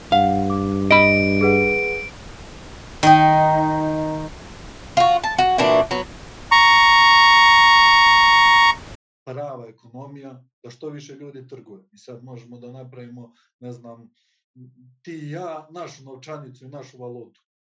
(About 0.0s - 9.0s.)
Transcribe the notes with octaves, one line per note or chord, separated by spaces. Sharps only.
G2 F5 F#5
D6
D#5 B5 D7
G#4 B4 F#5
D#3 D#4
F4 F#4
A5
F#4
A#2 E3 D4 F#4
F#3 B3
A#5 C#6